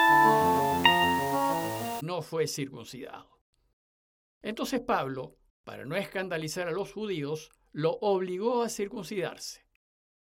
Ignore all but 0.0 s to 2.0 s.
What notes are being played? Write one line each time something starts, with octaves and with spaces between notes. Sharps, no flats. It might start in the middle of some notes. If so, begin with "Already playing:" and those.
Already playing: E4 A5
D3
A3
F2
C#3
F2
F3 A#5
F2
C#3
C#4
E3
A2
A#3